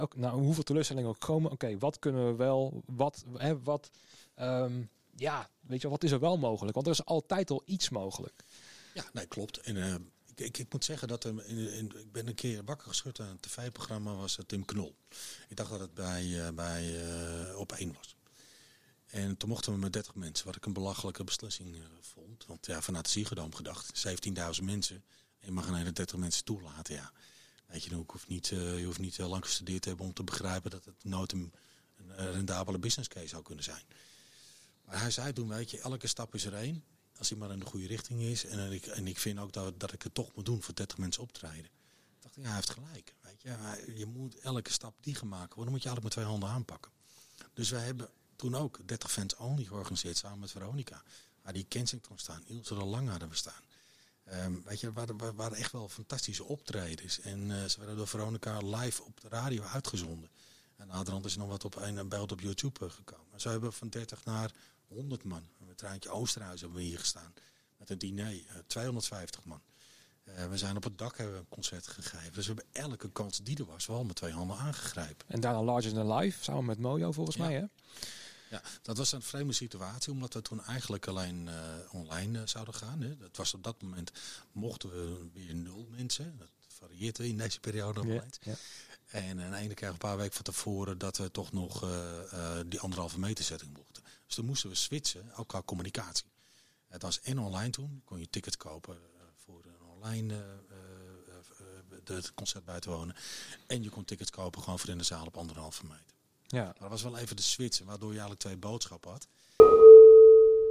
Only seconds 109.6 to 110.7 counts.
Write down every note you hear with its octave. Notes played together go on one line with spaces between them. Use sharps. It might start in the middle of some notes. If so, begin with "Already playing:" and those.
Already playing: A4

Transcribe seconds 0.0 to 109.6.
nou, hoeveel teleurstellingen ook komen. Oké, wat kunnen we wel, wat, hè, wat, um, ja, weet je, wat is er wel mogelijk? Want er is altijd al iets mogelijk. Ja, nee, klopt. En uh, ik, ik, moet zeggen dat er in, in, ik ben een keer wakker geschud aan een tv-programma was het Tim Knol. Ik dacht dat het bij, uh, bij uh, op één was. En toen mochten we met 30 mensen, wat ik een belachelijke beslissing uh, vond. Want ja, vanuit de Ziegedoom gedacht, 17.000 mensen. En je mag een hele 30 mensen toelaten, ja. Weet je, ik hoef niet, je hoeft niet lang gestudeerd te hebben om te begrijpen dat het nooit een, een rendabele business case zou kunnen zijn. Maar hij zei toen, weet je, elke stap is er één als hij maar in de goede richting is. En ik, en ik vind ook dat, dat ik het toch moet doen voor 30 mensen optreden. Ik dacht, ja, hij heeft gelijk. Weet je, je moet elke stap die gemaakt worden, moet je eigenlijk met twee handen aanpakken. Dus wij hebben toen ook 30 fans only georganiseerd samen met Veronica. Waar die Kensington staan, Ilse de Lang hadden we staan. Um, weet je, waren, waren echt wel fantastische optredens. En uh, ze werden door Veronica live op de radio uitgezonden. En naderhand is nog wat op een beeld op YouTube eh, gekomen. Zo hebben van 30 naar 100 man. Met Treintje Oosterhuis hebben we hier gestaan. Met een diner, 250 eh, man. Uh, we zijn op het dak hebben we een concert gegeven. Dus we hebben elke kans die er was wel met twee handen aangegrepen. En daarna Larger Than Life, samen met Mojo volgens mij hè? Ja, dat was een vreemde situatie, omdat we toen eigenlijk alleen uh, online zouden gaan. Hè. Dat was op dat moment, mochten we weer nul mensen. Dat varieert in deze periode nog ja, ja. En keer een paar weken van tevoren dat we toch nog die anderhalve meter setting mochten. Dus toen moesten we switchen, ook qua communicatie. Het was en online toen, kon je tickets kopen eh, voor een online uh, het concert bij te wonen. En je kon tickets kopen gewoon voor in de zaal op anderhalve meter. Ja. Maar dat was wel even de switch, waardoor je eigenlijk twee boodschappen had.